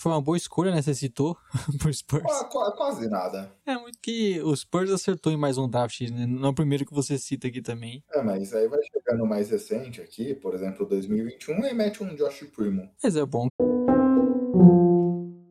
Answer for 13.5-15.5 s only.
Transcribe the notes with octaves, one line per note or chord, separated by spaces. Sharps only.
B3
C4
B3
F#3
F3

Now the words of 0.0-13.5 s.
foi uma boa escolha, né? Você citou, por Spurs. Qu- qu- Quase nada. É muito que o Spurs acertou em mais um draft, né? Não é o primeiro que você cita aqui também. É, mas aí vai chegando mais recente aqui, por exemplo, 2021, e mete um Josh Primo. Mas é bom